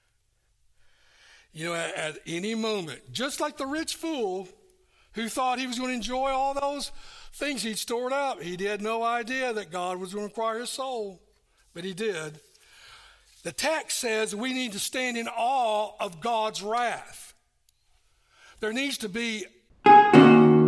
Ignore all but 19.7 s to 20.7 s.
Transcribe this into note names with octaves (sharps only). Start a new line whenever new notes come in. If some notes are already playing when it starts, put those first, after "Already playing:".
G#4
D#3 A#3 C#4 F#4